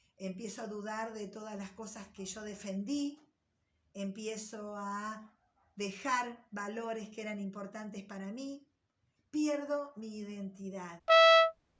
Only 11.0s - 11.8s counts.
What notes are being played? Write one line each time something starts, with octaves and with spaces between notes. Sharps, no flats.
E5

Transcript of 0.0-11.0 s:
empiezo a dudar de todas las cosas que yo defendí, empiezo a dejar valores que eran importantes para mí, pierdo mi identidad.